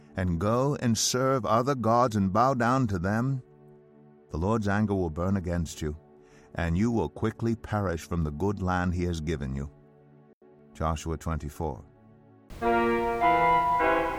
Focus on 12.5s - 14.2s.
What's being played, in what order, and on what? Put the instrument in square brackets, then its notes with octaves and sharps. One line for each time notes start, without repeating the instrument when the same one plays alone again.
[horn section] A#2 A#3 A#4
E3 F5 B5
C#4 E4 G4 B4 C5